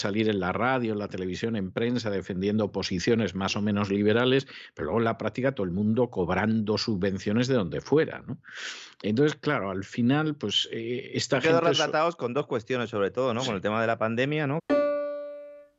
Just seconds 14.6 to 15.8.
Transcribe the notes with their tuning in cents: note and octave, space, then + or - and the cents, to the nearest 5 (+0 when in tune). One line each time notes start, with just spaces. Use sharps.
D4 -20